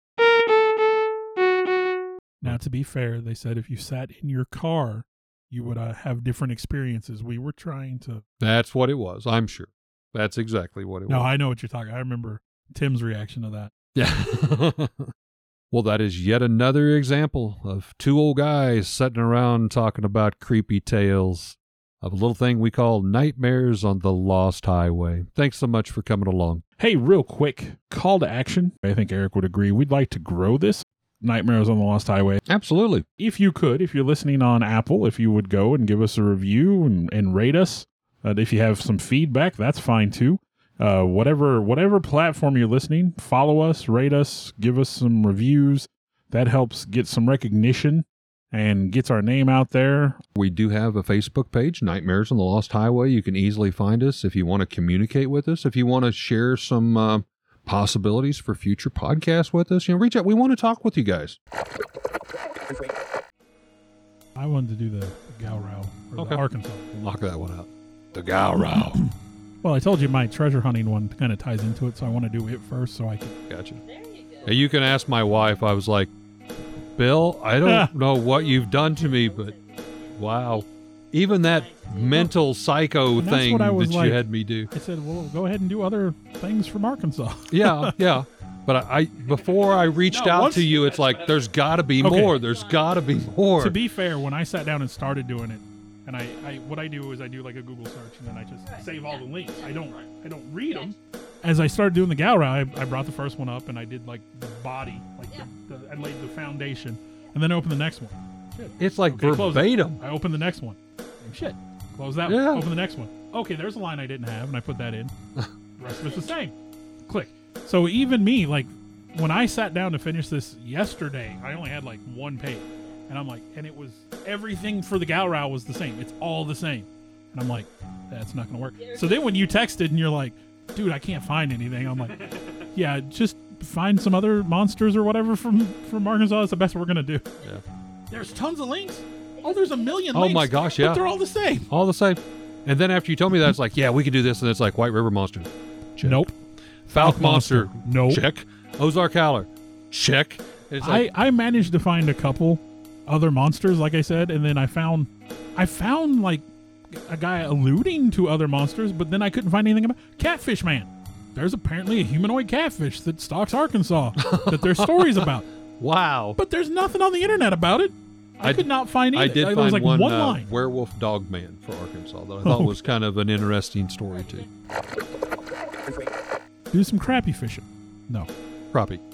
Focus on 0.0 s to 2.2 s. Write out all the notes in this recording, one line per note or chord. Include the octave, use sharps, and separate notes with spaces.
A#4
A4
A4
F#4
F#4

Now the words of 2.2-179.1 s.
Now, to be fair, they said if you sat in your car, you would uh, have different experiences. We were trying to. That's what it was. I'm sure. That's exactly what it No, was. No, I know what you're talking. I remember Tim's reaction to that. Yeah. well, that is yet another example of two old guys sitting around talking about creepy tales of a little thing we call nightmares on the lost highway. Thanks so much for coming along. Hey, real quick call to action. I think Eric would agree. We'd like to grow this Nightmares on the Lost Highway. Absolutely. If you could, if you're listening on Apple, if you would go and give us a review and, and rate us. Uh, if you have some feedback, that's fine too. Uh, whatever whatever platform you're listening, follow us, rate us, give us some reviews. That helps get some recognition and gets our name out there. We do have a Facebook page, Nightmares on the Lost Highway. You can easily find us if you want to communicate with us. If you want to share some uh, possibilities for future podcasts with us, you know, reach out. We want to talk with you guys. I wanted to do the, Gowrow or Okay. the Arkansas. Knock that one out. The Gowrow. Well, I told you my treasure hunting one kind of ties into it, so I want to do it first so I can. Gotcha. There you go. You can ask my wife. I was like, Bill, I don't know what you've done to me, but wow. Even that mental psycho And that's thing what I was that like. you had me do. I said, well, go ahead and do other things from Arkansas. Yeah, yeah. But I, I before I reached No, out once- to you, it's like there's got to be Okay. more. There's got to be more. to be fair, when I sat down and started doing it, and I, I what I do is I do like a Google search and then I just save all the links. I don't I don't read them. As I started doing the Gowrow, I, I brought the first one up and I did like the body, like Yeah. the, the, I laid the foundation, and then I opened the next one. Shit. it's like Okay, close it. verbatim. I opened the next one. Same shit. Close that Yeah. one. Open the next one. Okay, there's a line I didn't have, and I put that in. the rest of it's the same. Click. So even me, like, when I sat down to finish this yesterday, I only had like one page. And I'm like, and it was everything for the Gowrow was the same. It's all the same. And I'm like, that's not going to work. So then when you texted and you're like, dude, I can't find anything, I'm like, yeah, just find some other monsters or whatever from, from Arkansas. That's the best we're going to do. Yeah. There's tons of links. Oh, there's a million Oh links. my gosh, But yeah. they're all the same. All the same. And then after you told me that, it's like, yeah, we could do this, and it's like White River Monster. Check. Nope. Fouke Monster. Nope. Check. Ozark Howler. Check. It's like, I, I managed to find a couple other monsters, like I said, and then I found I found like a guy alluding to other monsters, but then I couldn't find anything about Catfish Man. There's apparently a humanoid catfish that stalks Arkansas that there's stories about, wow. but there's nothing on the internet about it. I, I- could not find I did It find was like one, one uh, werewolf dog man for Arkansas that I thought Oh. was kind of an interesting story too. Do some crappie fishing. No, Crappie.